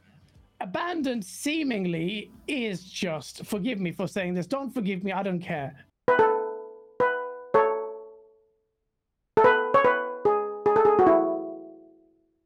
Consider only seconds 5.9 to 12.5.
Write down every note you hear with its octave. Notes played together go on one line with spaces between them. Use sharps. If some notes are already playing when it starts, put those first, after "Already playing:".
B4
A4
B4
A4 C#5
A4
B4
C#5
B4
G#4
G#4
A4
G#4
F#4
E4